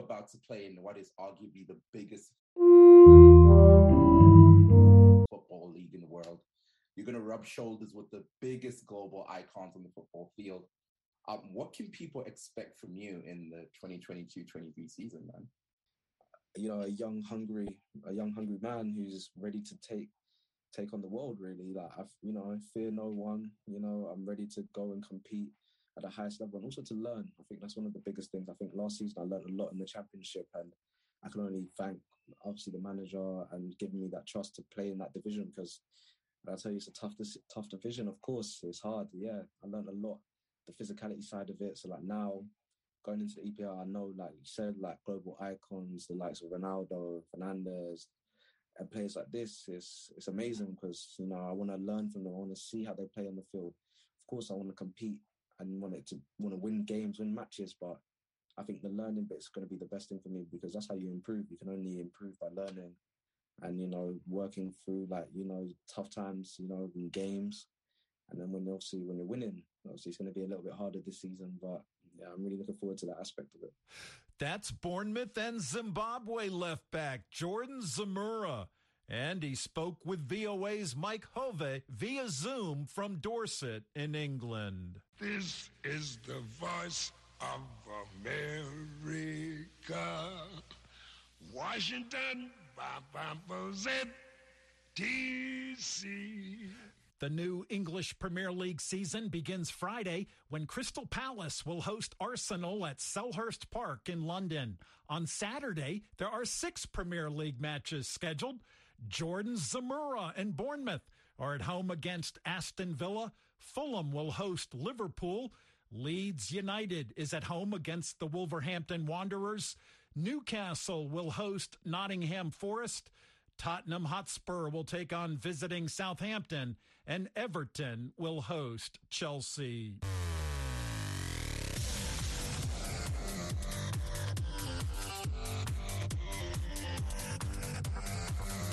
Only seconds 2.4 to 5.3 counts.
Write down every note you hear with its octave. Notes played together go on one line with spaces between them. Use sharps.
F4
E2
G3
D#1 B3 C#4 E4
G2 D#3 E3
G2 A#3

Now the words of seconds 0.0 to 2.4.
about to play in what is arguably the biggest